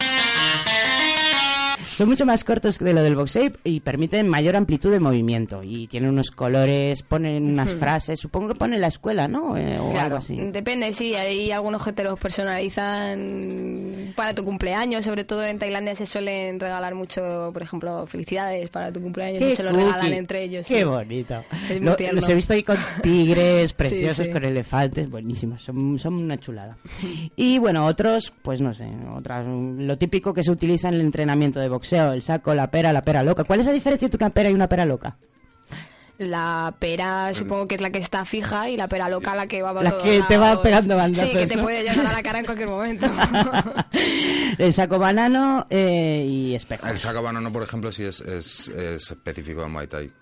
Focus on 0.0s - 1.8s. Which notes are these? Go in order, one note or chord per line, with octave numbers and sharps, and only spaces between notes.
C4
A#3
D#3
A3
C4
D#4
D#4
C#4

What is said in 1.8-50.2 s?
Son mucho más cortos que de lo del boxeo y permiten mayor amplitud de movimiento. Y tienen unos colores, ponen unas frases. Supongo que pone la escuela, ¿no? Eh, o algo así. Depende, sí, hay algunos que te los personalizan para tu cumpleaños, sobre todo en Tailandia se suelen regalar mucho, por ejemplo, felicidades para tu cumpleaños y Qué se lo cookie. regalan entre ellos. Qué sí. bonito. Es Lo- los he visto ahí con tigres preciosos, con elefantes, buenísimos. Son, son una chulada. Y bueno, otros, pues no sé, otras, lo típico que se utiliza en el entrenamiento de boxeo, el saco, la pera, la pera loca. ¿Cuál es la diferencia entre una pera y una pera loca? La pera supongo que es la que está fija y la pera loca la que va La que te va pegando bandazos, Sí, que te ¿no? puede llegar a la cara en cualquier momento. El saco banano eh, y espejo. El saco banano, por ejemplo, sí es, es, es específico de Muay Thai.